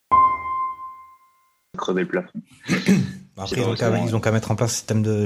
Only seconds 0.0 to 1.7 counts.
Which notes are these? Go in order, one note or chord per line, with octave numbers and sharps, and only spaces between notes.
C6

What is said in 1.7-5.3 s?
crever le plafond. Après, C'est ils ont, qu'à, c'est ils ont qu'à mettre en place un système de,